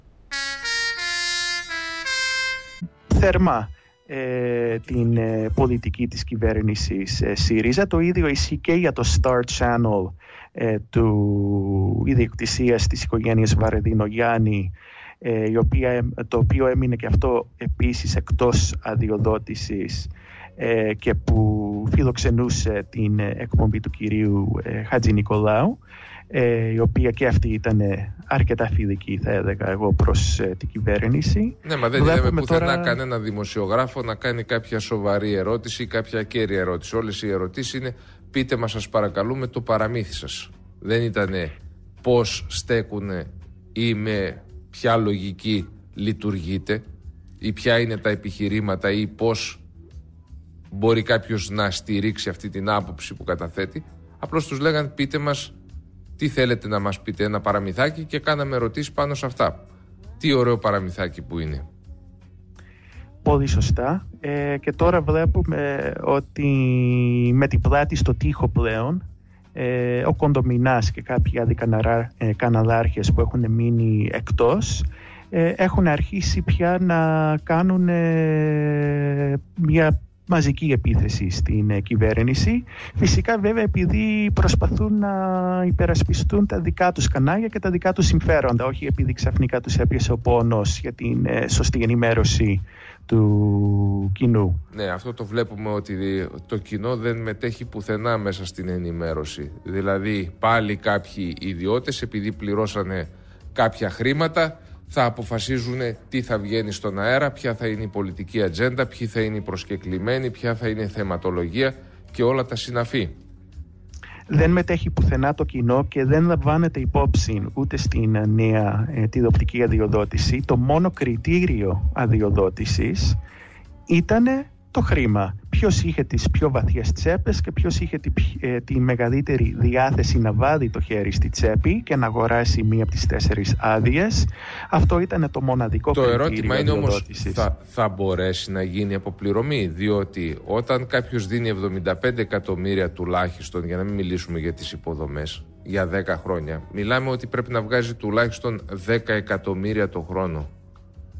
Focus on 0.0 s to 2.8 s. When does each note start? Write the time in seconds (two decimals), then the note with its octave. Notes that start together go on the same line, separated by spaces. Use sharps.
0.32 C#4
0.64 A#4
0.98 F4
1.69 E4
2.05 C5